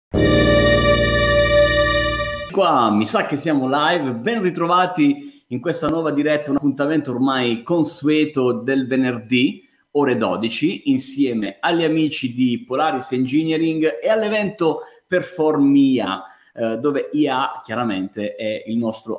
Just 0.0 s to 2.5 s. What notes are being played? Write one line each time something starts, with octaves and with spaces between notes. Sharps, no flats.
A#1 D#2 G#2 D5 A#6